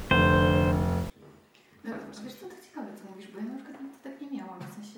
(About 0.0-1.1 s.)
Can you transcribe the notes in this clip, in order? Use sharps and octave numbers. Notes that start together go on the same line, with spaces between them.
F1 D3 C5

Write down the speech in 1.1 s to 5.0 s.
No. No, wiesz co, to ciekawe co mówisz, bo ja na przykład tak nie miałam, w sensie